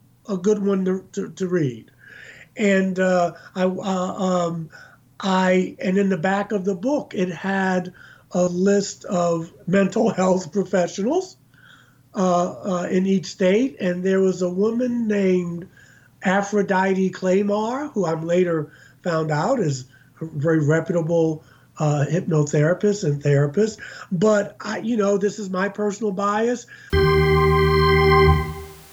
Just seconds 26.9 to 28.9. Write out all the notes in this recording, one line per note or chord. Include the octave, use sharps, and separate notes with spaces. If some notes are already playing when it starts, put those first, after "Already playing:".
D#2 G4 C6